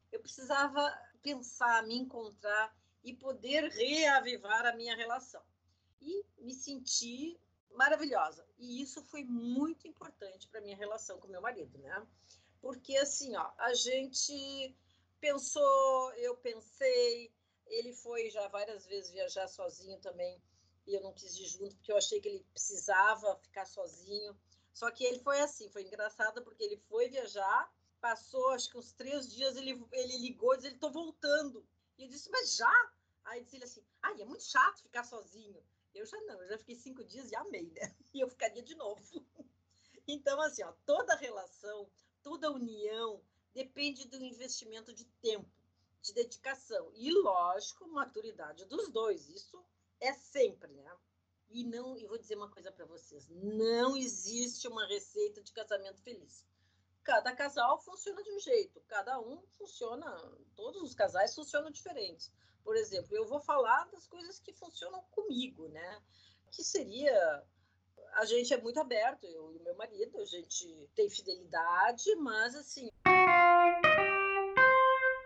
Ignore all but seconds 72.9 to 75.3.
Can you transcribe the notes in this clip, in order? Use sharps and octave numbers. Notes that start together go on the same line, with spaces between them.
F#4
F4
D#5
G4
C5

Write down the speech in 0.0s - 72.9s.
Eu precisava pensar, me encontrar e poder reavivar a minha relação. E me senti maravilhosa. E isso foi muito importante para minha relação com meu marido, né? Porque assim, ó, a gente pensou, eu pensei, ele foi já várias vezes viajar sozinho também, e eu não quis ir junto, porque eu achei que ele precisava ficar sozinho. Só que ele foi assim, foi engraçado, porque ele foi viajar, passou acho que uns três dias, ele, ele ligou e disse, ele tô voltando. E eu disse, mas já? Aí disse ele assim, ai, é muito chato ficar sozinho. Eu já não, eu já fiquei cinco dias e amei, né? E eu ficaria de novo. Então, assim, ó, toda relação, toda união depende do investimento de tempo de dedicação e, lógico, maturidade dos dois. Isso é sempre, né? E não, e vou dizer uma coisa para vocês: não existe uma receita de casamento feliz. cada casal funciona de um jeito, cada um funciona, todos os casais funcionam diferentes. Por exemplo, eu vou falar das coisas que funcionam comigo, né? Que seria a gente é muito aberto, eu e meu marido, a gente tem fidelidade, mas assim,